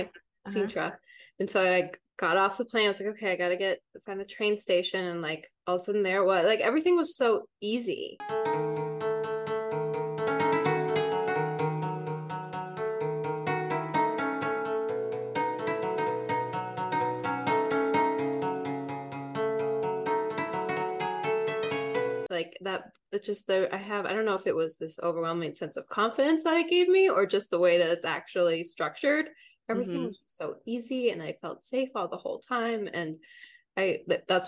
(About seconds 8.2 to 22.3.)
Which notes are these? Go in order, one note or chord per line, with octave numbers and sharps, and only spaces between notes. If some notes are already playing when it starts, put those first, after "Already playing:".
Already playing: G#4
A3
D#4
D#3
D#3
A3
A3
A3
D#3
D#3
A3
C#4
A3 D#4
E4
D#3 F#4
A3
G#4
F#3
F#4
D#3
D#3
F#3
D#3
F#3
F#3
A3
D#3
D#3
D#3 F#4
D#3 E4
A3 D#4
A3 C#4
A3 C#4
A3
B2
B2
B2 D#4
A3
E4
F#3
D#4
B2
B2 D#4
F#3
F#3
D#4
B2
F#3 C#4
A3 D#4
A3 C#4
A3 D#4
C#3
F#3
C#3
C#3
C#3
A3
C#3
F#3
A3 D#4
A3
E4
F#3
F#4
F#3
F#3 G#4
A3 A4
A3 E5
D#5
C#3 C#5
B2 B4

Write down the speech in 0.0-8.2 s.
uh-huh. Sintra, and so I got off the plane. I was like, okay, I gotta get find the train station, and like all of a sudden there was like everything was so easy.